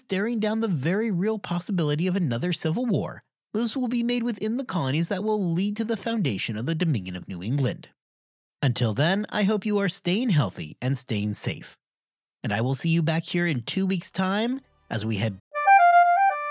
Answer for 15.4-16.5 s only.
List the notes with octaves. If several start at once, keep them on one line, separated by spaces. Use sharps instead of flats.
D5
G5
F5
F5
F5
G5
D5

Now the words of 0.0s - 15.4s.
staring down the very real possibility of another civil war, moves will be made within the colonies that will lead to the foundation of the Dominion of New England. Until then, I hope you are staying healthy and staying safe. And I will see you back here in two weeks' time as we head